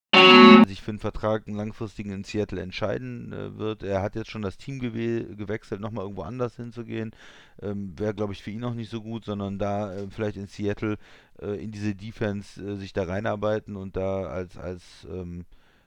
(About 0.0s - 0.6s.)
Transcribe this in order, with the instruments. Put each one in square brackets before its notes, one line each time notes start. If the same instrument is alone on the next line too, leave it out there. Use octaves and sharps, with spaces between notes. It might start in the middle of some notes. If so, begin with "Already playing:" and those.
[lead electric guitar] F#3 [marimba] C#4
[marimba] B3
G#3
A3
G#3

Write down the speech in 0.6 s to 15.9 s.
sich für einen Vertrag, einen langfristigen in Seattle entscheiden äh, wird. Er hat jetzt schon das Team gew gewechselt, nochmal irgendwo anders hinzugehen. Ähm, Wäre, glaube ich, für ihn auch nicht so gut, sondern da äh, vielleicht in Seattle äh, in diese Defense äh, sich da reinarbeiten und da als, als ähm,